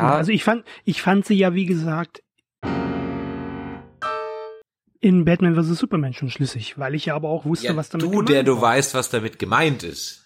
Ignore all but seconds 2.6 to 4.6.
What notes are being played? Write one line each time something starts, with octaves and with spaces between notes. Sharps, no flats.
C2 F2 C#3 F#3 A#3
A4 D#5 D6 E6 G6